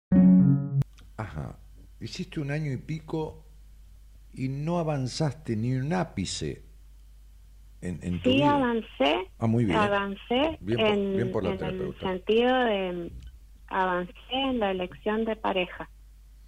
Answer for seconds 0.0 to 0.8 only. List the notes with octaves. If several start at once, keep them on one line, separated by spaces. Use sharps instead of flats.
F#3 C#4
C#3